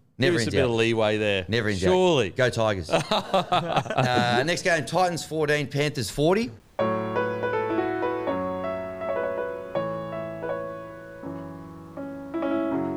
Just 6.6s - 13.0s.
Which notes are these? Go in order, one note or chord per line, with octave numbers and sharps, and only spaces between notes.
A2 F#3 C#5
B4
B4
A4
E4
F#4
B4
F#2 F#3 C#5
E5
E5
C#5
B4
C#5
B4
A2 E3 C#5
E5
B4
C#5
F#2 E3
C#4
E4
C#4
E4
F#2 C#3 F#3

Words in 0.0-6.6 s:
Never Give us in a bit doubt. of leeway there. never in doubt. Surely. Go Tigers. uh, next game, Titans 14, Panthers 40.